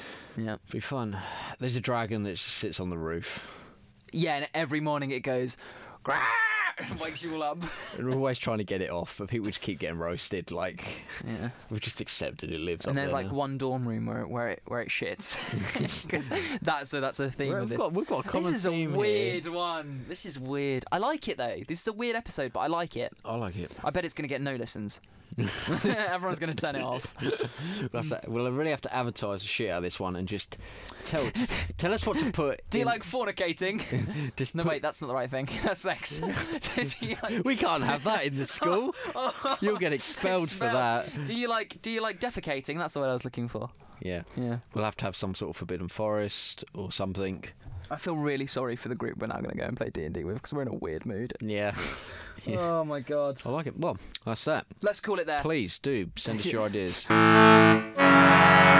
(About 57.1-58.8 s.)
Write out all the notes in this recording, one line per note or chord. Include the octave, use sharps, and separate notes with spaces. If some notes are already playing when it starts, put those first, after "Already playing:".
Already playing: A2 E3
A3
F#2 C#3 E3 C#4
C#4